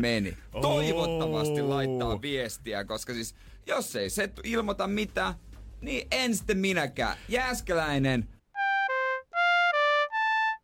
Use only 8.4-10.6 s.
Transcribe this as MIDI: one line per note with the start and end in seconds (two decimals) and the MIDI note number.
8.57 8.87 79
8.89 9.18 72
9.36 9.69 77
9.73 10.04 74
10.13 10.53 81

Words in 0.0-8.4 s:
meni. Toivottavasti laittaa viestiä, koska siis jos ei se ilmoita mitään, niin en sitten minäkään. Jääskeläinen